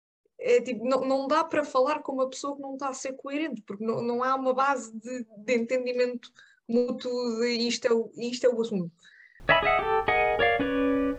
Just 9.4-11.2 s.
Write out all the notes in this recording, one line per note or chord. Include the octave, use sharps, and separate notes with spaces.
C#5 D#5 E5 G#5 B5
G#4 D#5 E5 F#5
G4 A4
G#4 A#4 D#5 F#5 G#5
A#4 C#5 D5 F5
C#4 B4 C#5 D5